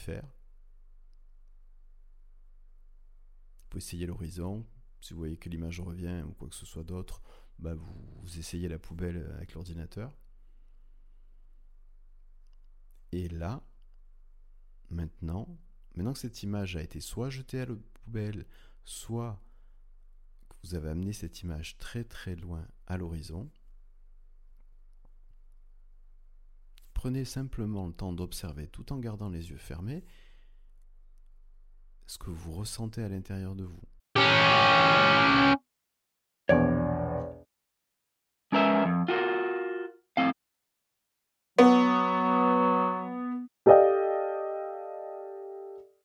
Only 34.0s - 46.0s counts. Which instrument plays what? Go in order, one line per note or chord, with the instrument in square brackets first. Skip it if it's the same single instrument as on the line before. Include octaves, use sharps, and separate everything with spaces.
[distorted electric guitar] C#4 G4
[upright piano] A#1 E2 B2 [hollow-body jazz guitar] C#5 D5
[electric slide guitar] G#3 C#4 A#4 B4 E5
F2
F4 F#4 A#4
A2 C4 F5
[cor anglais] F#3 [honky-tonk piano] B3
[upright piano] G4 A4 D5 D#5 F5 G5